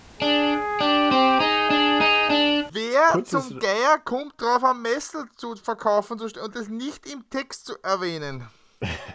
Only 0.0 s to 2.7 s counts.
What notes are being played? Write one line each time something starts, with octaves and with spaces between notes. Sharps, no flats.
D4 G#4
D4 G4
C4
D#4 G#4
D4
D#4
D4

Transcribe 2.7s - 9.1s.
wer Kurzes zum Geier kommt drauf, am Messel zu verkaufen und das nicht im Text zu erwähnen?